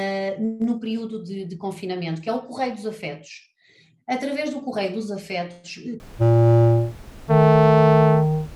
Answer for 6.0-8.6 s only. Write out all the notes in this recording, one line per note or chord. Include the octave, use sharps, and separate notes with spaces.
A#2
D#3 A3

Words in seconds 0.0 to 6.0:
no período de, de confinamento, que é o Correio dos Afetos através do correio dos afetos,